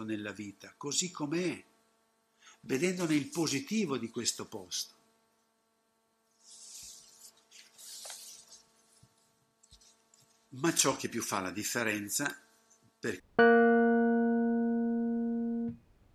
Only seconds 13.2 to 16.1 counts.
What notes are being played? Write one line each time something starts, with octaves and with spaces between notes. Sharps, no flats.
A#3 F#6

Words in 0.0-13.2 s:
nella vita, così com'è, vedendone il positivo di questo posto. Ma ciò che più fa la differenza per